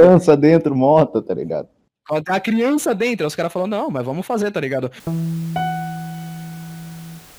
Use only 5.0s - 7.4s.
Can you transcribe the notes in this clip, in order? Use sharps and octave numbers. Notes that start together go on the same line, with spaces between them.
E3
F#5